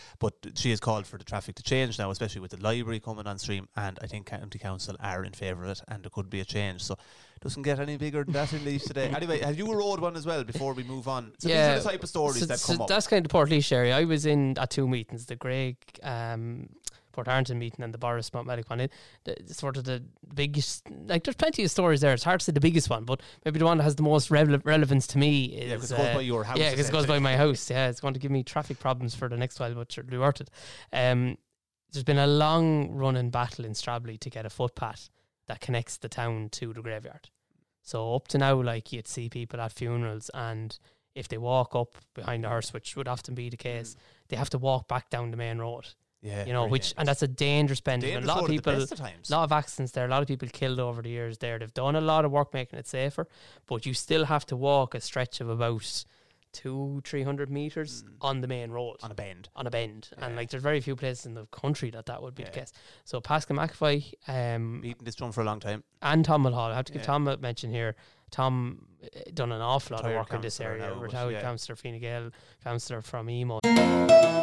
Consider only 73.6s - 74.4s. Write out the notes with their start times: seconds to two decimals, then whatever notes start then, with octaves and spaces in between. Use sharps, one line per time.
73.64 A#3
73.76 F2
74.09 E5
74.23 E3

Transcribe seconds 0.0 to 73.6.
But she has called for the traffic to change now, especially with the library coming on stream, and I think County Council are in favour of it, and there could be a change. So it doesn't get any bigger than that in Laois today. Anyway, have you a road one as well before we move on? So Yeah. these are the type of stories So- that so come up. That's kind of Port area. I was in at two meetings, the Greg um, Port Arlington meeting and the Borris Mount Medic one. It, the, sort of the biggest, like there's plenty of stories there. It's hard to say the biggest one, but maybe the one that has the most rele- relevance to me is yeah, because it goes uh, by your house. yeah, because it goes by my house. Yeah, it's going to give me traffic problems for the next while, but be worth it. Um, there's been a long running battle in Stradbally to get a footpath that connects the town to the graveyard. So up to now, like you'd see people at funerals, and if they walk up behind the hearse, which would often be the case, they have to walk back down the main road. Yeah, You know, which and that's a dangerous bend. Dangerous a lot of road at the people, of a lot of accidents there. A lot of people killed over the years there. They've done a lot of work making it safer, but you still have to walk a stretch of about two, three hundred meters Mm. on the main road on a bend. on a bend. And like, there's very few places in the country that that would be the case. So Paschal McEvoy um, Beating this drum for a long time. and Tom Mulhall, I have to give Yeah. Tom a mention here. Tom uh, done an awful lot Retired of work in this area. Retired yeah. councillor Fine Gael, councillor from Emo.